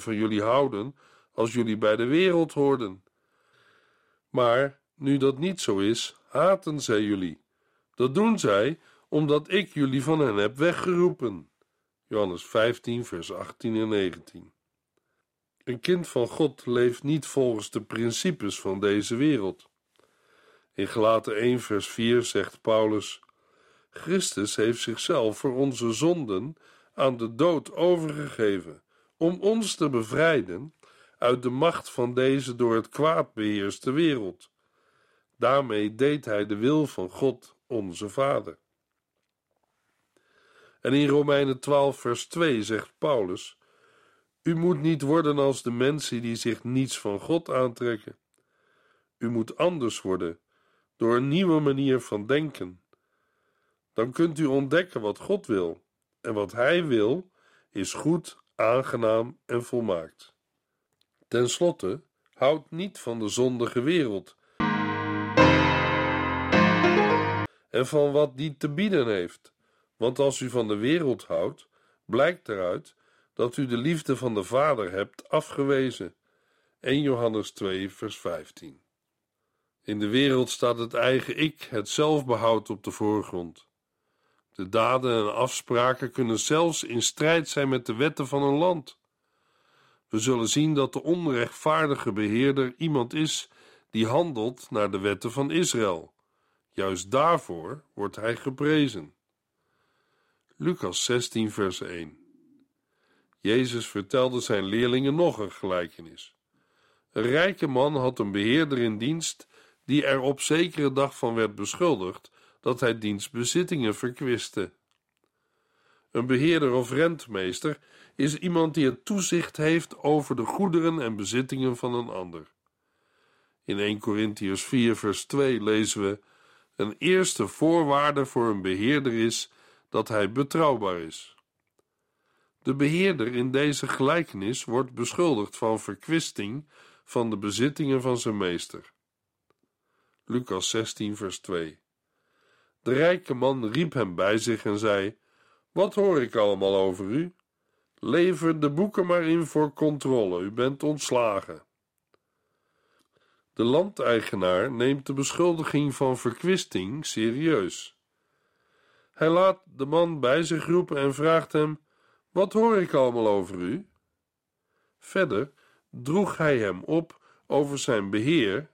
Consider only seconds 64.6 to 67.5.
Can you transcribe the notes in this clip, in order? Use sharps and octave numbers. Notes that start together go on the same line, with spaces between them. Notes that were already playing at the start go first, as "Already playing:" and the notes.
Already playing: G#2 D#3 A#3
F1 F2 D#3 C5
G#1 G#2 F3 C5
F4
G#4
A#4